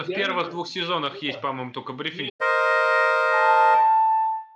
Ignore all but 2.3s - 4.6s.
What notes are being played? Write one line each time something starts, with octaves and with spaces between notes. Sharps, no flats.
A#4 C5 D#5
A5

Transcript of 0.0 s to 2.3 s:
в первых двух сезонах есть, по-моему, только брифинги,